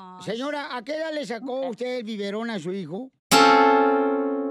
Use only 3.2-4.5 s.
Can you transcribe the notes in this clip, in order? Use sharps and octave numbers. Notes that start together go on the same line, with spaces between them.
C4 C#4 F4 A4